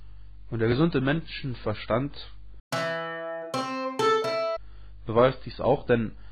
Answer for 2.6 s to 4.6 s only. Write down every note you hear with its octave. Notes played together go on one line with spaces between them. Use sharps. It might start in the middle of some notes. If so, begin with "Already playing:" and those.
E3
C4
A4
E4